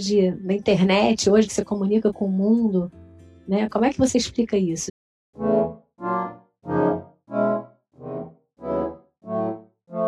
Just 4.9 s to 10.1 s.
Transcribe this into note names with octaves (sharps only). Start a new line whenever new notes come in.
E2 C#3 E3 A3
A#2 F#3 A#3 D4 F4
F#2 C#3 F3 A#3 D#4
B2 G#3 C#4 E4
E2 C3 D#3
D#2 C#3 F#3 B3 E4
A2 F#3 A3
F3 A3